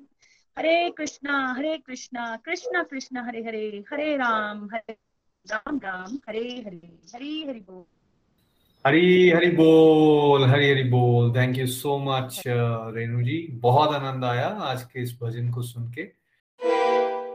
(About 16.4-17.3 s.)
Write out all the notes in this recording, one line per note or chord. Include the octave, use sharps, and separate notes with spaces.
A#3 E4 G4 B4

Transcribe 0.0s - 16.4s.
हरे कृष्णा हरे कृष्णा कृष्णा कृष्णा, हरे हरे हरे राम हरे राम राम, हरे हरे, हरी हरि बोल। हरी हरी बोल हरी हरी बोल। Thank you so much Renu ji. बहुत आनंद आया आज के इस भजन को सुन के।